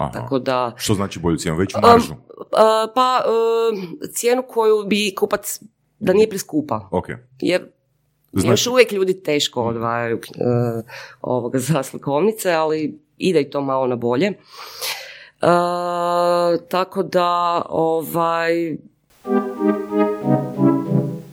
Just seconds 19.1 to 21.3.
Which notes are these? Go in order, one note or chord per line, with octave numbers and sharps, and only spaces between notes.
G#3 B3 G4
G#3 D#4 G4
G#3 D#4 G#4
C#3 G3 B3 D#4
C#3 G3 C#4 E4
C#3 E3 G3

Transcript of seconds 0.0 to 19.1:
Aha. Tako da, Što znači bolju cijenu? Veću maržu? uh, pa uh, cijenu koju bi kupac, da nije preskupa. Ok. Jer Znači- još uvijek ljudi teško odvajaju uh, ovoga za slikovnice, ali ide i to malo na bolje. Uh, tako da, ovaj,